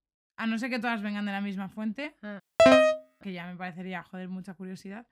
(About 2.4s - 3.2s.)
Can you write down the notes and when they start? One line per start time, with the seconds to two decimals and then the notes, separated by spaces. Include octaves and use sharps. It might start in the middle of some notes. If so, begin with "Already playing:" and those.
2.60 E5
2.66 C4
2.72 D#5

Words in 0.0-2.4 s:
A no ser que todas vengan de la misma fuente, Ah.